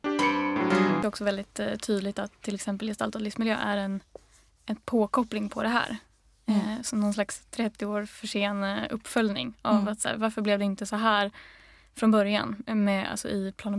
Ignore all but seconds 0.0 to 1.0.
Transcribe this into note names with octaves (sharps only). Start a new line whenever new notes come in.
D4 G4
G2 C4 B5 C#7
A2 F#3
F#3 G3 F4 G#4
B2 E3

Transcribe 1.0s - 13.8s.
ju också väldigt eh, tydligt att till exempel gestaltad livsmiljö är en, en påkoppling på det här. Mm. Eh, som någon slags 30 år för sen eh, uppföljning av mm. att så här, varför blev det inte så här från början med, alltså i plan och